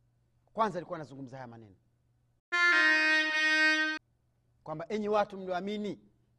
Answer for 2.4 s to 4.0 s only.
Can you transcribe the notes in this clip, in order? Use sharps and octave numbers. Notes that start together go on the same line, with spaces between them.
F4
D#4
D#4